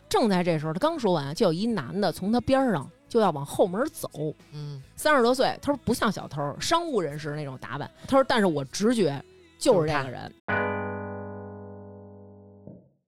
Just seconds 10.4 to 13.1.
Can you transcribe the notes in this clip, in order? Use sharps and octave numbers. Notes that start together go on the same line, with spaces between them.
G2 G#3 B3 D5